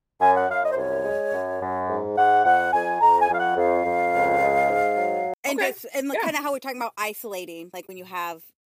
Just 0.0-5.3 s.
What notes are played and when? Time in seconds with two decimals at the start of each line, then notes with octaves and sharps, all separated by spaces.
0.21 F#2 G#5
0.35 F#5
0.49 F#2 F5
0.63 D#5
0.71 C5
0.77 C2 C#5
1.05 G#3
1.33 F#2
1.61 F#2
1.89 G#2
2.17 G#2 F#5
2.45 F2 F#5
2.73 F2 G#5
3.01 F2 A#5
3.20 G#5
3.29 F2 F5
3.38 F#5
3.57 F2 F5
3.85 F2
4.13 C#2
4.41 G#3
4.69 G#2
4.97 F#3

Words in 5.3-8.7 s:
And okay. just and yeah. kind of how we're talking about isolating, like when you have